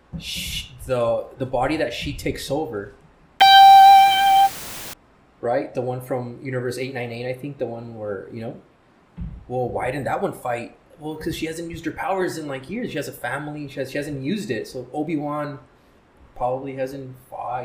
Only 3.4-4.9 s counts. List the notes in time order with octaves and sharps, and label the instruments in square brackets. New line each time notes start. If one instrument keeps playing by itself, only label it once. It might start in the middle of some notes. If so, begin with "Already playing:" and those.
[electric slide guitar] G5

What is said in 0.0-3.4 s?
sh the the body that she takes over,